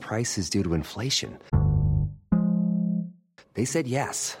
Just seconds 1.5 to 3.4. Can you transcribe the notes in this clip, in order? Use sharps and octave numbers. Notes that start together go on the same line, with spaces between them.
F1 D2 G2 D3
F3 G#3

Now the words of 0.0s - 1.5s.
prices due to inflation.